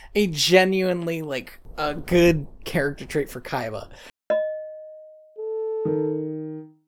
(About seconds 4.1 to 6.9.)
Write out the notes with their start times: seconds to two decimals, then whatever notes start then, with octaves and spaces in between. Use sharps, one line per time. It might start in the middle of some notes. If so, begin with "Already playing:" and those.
4.30 D#5
5.38 A4
5.85 D#3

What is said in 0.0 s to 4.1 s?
a genuinely like a good character trait for Kaiba.